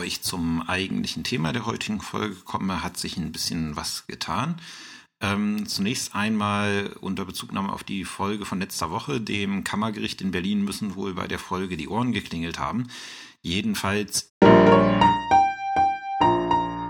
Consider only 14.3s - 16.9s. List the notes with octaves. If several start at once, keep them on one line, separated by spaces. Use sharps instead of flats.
A#1 A#2 G3 A#4
A#4
C#5
A#5
G5
G5
A#1 A#2 F3 A#5
A#5